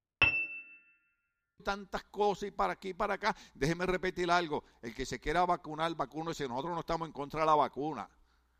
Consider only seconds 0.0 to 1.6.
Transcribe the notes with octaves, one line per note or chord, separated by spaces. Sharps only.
E7